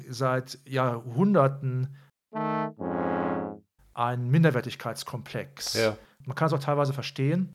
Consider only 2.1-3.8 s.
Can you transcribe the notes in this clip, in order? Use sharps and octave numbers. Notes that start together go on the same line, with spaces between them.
D#3 A3
F2 G#2 C#4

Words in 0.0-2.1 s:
seit Jahrhunderten